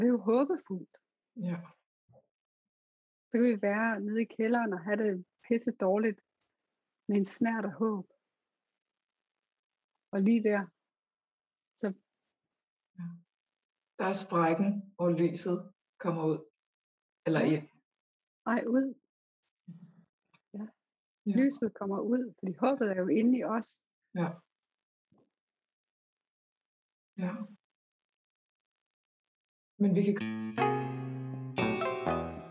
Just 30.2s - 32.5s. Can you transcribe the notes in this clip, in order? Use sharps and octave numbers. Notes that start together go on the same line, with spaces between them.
A2
C3 A#3 F#4 G#4
B1 A2 F#4 G4
C5 E5
E2 B3 D#5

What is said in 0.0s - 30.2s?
det er jo håbefuldt. Ja. Så kan vi være nede i kælderen og have det pisse dårligt med en snært af håb. Og lige der, så ja. Der er sprækken, hvor lyset kommer ud. Eller ind. Ej, ud. Ja. ja. Lyset kommer ud, fordi håbet er jo inde i os. Ja. Ja. Men vi kan